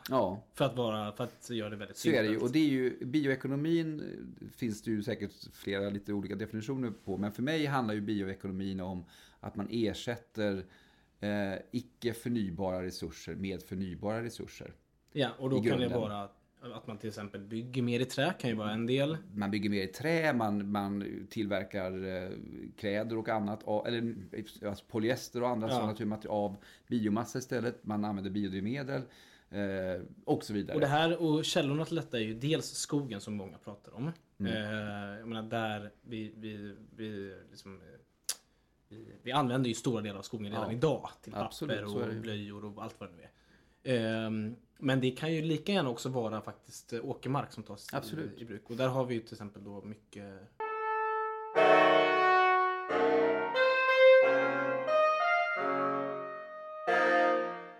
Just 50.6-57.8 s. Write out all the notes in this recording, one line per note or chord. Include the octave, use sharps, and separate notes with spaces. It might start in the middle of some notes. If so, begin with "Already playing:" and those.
Already playing: A4
D#3 F#3 A3 F#4
F#2 D#3 A3
A#4
C5
C5
C3 F#3 A#3 C#4 F4 C5
D#5
F5
C#3 F#3 A#3 D#5
F3 A#3 D#4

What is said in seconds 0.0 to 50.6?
ja, För att, vara, för att göra det väldigt Så är det ju. Och det är ju, bioekonomin eh, finns det ju säkert flera lite olika definitioner på. Men för mig handlar ju bioekonomin om att man ersätter eh, icke förnybara resurser med förnybara resurser. Ja, och då kan det vara att man till exempel bygger mer i trä kan ju vara en del. Man bygger mer i trä, man, man tillverkar eh, kläder och annat, av- eller alltså polyester och andra Ja. sådana naturmaterial av biomassa istället. Man använder biodrivmedel eh, och så vidare. Och det här och källorna till detta är ju dels skogen som många pratar om. Mm. Eh, jag menar där vi, vi, vi, liksom, vi, vi använder ju stora delar av skogen redan Ja. idag. Till Absolut, papper det och blöjor och allt vad det nu är. Ehm, men det kan ju lika gärna också vara faktiskt eh, åkermark som tas Absolut. i, i bruk. Och där har vi ju till exempel då mycket